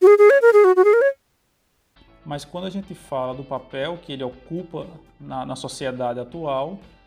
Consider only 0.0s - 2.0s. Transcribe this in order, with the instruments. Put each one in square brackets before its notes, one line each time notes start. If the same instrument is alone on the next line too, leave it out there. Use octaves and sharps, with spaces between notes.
[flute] F#4
G#4
G#4
C#5
A#4
G#4
F#4
F#4
G#4
A#4
C#5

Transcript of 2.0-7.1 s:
Mas quando a gente fala do papel que ele ocupa na, na sociedade atual,